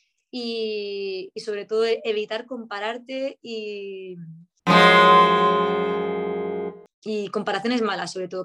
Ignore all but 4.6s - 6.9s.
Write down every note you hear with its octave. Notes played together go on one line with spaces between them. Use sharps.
F#2 F3 G#3